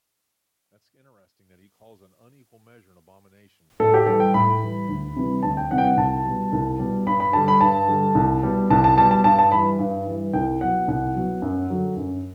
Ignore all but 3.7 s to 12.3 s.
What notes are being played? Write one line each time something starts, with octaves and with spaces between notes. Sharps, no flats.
A2 A4
G4
E3 G3 A4
G5
A2 B5
E3 G3
D2
C3 E3 G3
D2 A5
G5
C3 E3 G3 F#5
G5
F#5
C2 A5
B2 G3
C2
B2 G3
G2 B5
B5
D3 G3 A5
B5
G2 A5
D3 G3
C2
B2 G3
C2 A5
A5
B2 G3 A5
A5
G2 A5
A5
E3 G3 B5
G2
E3 G3
C2 G5
B2 F#3 F#5
C2 F#5
B2 F#3
F#2
D3 F#3
F#2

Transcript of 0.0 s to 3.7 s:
that's interesting that he calls an unequal measure an abomination.